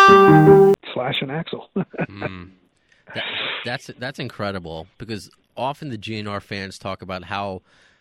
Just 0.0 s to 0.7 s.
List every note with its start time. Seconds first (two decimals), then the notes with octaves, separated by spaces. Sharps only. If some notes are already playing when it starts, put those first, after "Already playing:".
Already playing: G4
0.08 G3
0.28 D#3
0.46 G3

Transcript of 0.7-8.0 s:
Slash and Axl? Mm. That, that's that's incredible because often the GNR fans talk about how